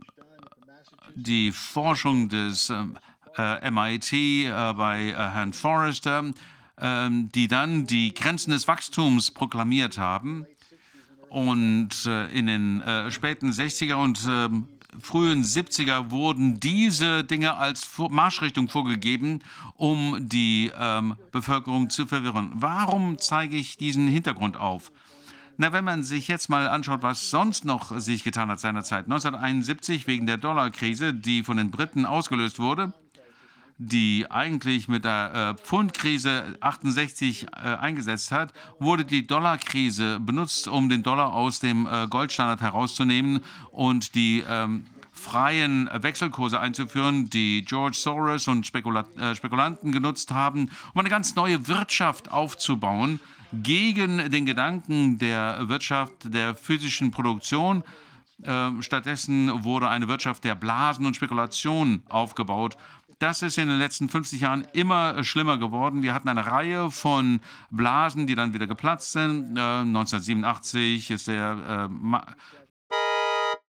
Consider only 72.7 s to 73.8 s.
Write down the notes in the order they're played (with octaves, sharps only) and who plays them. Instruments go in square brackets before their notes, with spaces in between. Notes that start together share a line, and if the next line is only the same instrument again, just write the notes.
[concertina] G#4 A#4 D#5 B5 D#6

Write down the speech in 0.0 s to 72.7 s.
die Forschung des äh, MIT äh, bei Herrn Forrester, ähm, die dann die Grenzen des Wachstums proklamiert haben. Und in den späten 60er und ähm, frühen 70er wurden diese Dinge als Marschrichtung vorgegeben, um die ähm, Bevölkerung zu verwirren. Warum zeige ich diesen Hintergrund auf? Na, wenn man sich jetzt mal anschaut, was sonst noch sich getan hat seinerzeit. 1971 wegen der Dollarkrise, die von den Briten ausgelöst wurde, die eigentlich mit der äh, Pfundkrise 68 äh, eingesetzt hat, wurde die Dollarkrise benutzt, um den Dollar aus dem äh, Goldstandard herauszunehmen und die ähm, freien Wechselkurse einzuführen, die George Soros und Spekula Spekulanten genutzt haben, um eine ganz neue Wirtschaft aufzubauen, gegen den Gedanken der Wirtschaft der physischen Produktion. Äh, stattdessen wurde eine Wirtschaft der Blasen und Spekulation aufgebaut. Das ist in den letzten 50 Jahren immer schlimmer geworden. Wir hatten eine Reihe von Blasen, die dann wieder geplatzt sind. Äh, 1987 ist der, äh,